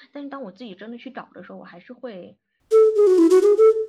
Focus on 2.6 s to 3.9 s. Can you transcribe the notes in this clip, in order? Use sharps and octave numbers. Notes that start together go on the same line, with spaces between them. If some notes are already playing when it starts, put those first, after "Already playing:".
A4
G#4
F#4
E4
F#4
G#4
A4